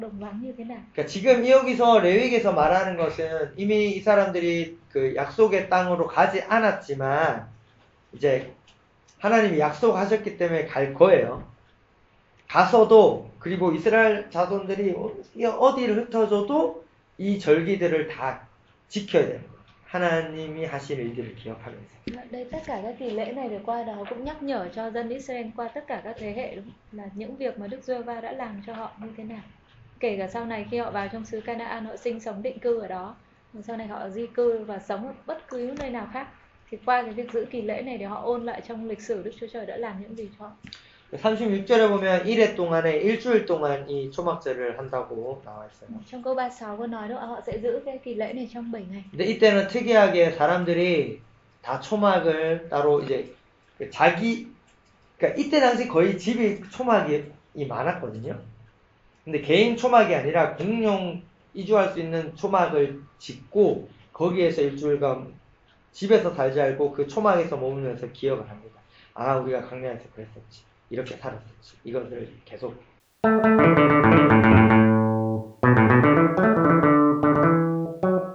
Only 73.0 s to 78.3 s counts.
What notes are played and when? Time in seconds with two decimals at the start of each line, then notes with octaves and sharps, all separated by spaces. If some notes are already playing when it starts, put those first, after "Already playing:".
73.24 A3
73.44 A3
73.59 D3
73.64 E3
73.77 D3
73.90 D3
74.04 A2
74.12 E3
74.17 D3
74.30 A2
74.44 A2
74.51 F#2
74.57 A2
74.70 A2
75.63 B2
75.77 A2
75.90 B2
76.03 D3
76.17 E3
76.37 F#3
76.43 A3
76.56 E3
76.64 D3
76.70 E3
76.83 D3
77.23 D3
77.35 D3
77.43 E3
78.03 F#3